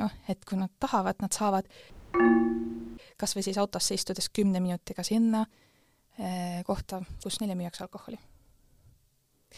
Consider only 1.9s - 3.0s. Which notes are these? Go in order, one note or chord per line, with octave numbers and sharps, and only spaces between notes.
F4
A#3
E4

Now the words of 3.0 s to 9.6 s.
kas või siis autosse istudes kümne minutiga sinna kohta, kus neile müüakse alkoholi